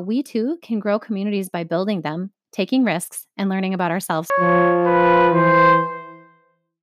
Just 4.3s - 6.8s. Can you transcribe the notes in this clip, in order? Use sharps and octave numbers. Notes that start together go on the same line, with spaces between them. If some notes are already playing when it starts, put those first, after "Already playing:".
Already playing: C#5
F3
B4
E3 C5